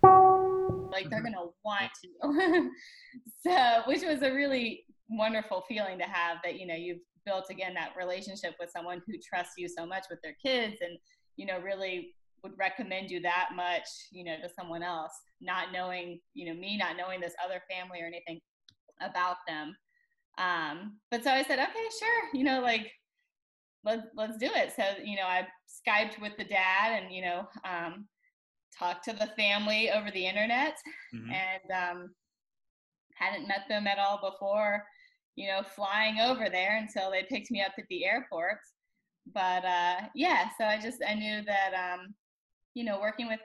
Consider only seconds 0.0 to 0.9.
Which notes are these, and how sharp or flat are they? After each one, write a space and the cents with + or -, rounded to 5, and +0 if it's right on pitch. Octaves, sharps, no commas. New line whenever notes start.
F#4 +35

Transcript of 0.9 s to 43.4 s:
like, they're mm-hmm. going to want to. so, which was a really wonderful feeling to have that, you know, you've built again that relationship with someone who trusts you so much with their kids and, you know, really would recommend you that much, you know, to someone else, not knowing, you know, me not knowing this other family or anything about them. Um, but so I said, okay, sure, you know, like let let's do it. So you know, I skyped with the dad and you know, um, talked to the family over the internet, mm-hmm. and um, hadn't met them at all before. You know, flying over there until they picked me up at the airport. But uh, yeah, so I just I knew that um, you know, working with